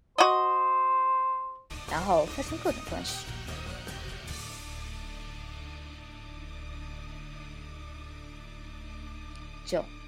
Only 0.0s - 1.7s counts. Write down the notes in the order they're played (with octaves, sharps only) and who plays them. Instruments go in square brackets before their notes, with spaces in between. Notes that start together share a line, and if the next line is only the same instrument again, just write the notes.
[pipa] F#4 D#5 [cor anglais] C5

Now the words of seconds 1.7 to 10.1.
然后发生各种关系。九，